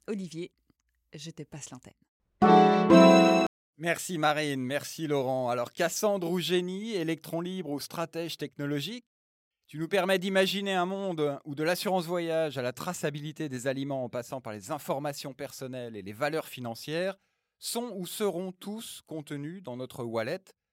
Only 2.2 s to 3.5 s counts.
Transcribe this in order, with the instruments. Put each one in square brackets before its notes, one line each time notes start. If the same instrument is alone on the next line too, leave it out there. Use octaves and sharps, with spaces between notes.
[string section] F3 D4 E4 [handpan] G#3 [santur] F#4 A4 D5
[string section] F#3 C4 E6 [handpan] E4 [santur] C5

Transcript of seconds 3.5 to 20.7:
Merci Marine, merci Laurent. Alors Cassandre ou génie, électron libre ou stratège technologique, tu nous permets d'imaginer un monde où de l'assurance voyage à la traçabilité des aliments en passant par les informations personnelles et les valeurs financières sont ou seront tous contenus dans notre wallet,